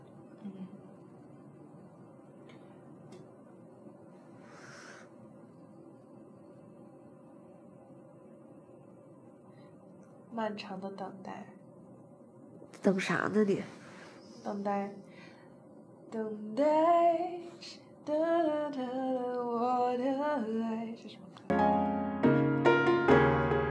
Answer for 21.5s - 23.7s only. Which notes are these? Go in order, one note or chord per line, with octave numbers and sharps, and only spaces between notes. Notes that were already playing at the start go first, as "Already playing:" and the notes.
Already playing: F2 F3 G#3 C#4 C#5 F5
D#5 G#5
C#3 A#3 D#4
F4 A#4
F4
D#2 C#3 A#3 C#4 G#4
G#4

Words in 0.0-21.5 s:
嗯。漫长的等待，等啥呢你？等待，等待，哒哒哒哒，我的爱是什么歌？